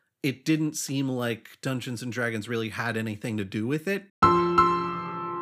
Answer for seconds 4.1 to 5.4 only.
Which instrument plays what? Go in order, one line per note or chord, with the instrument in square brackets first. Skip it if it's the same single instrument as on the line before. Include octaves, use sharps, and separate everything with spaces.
[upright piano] F3 C6 E6
C6 E6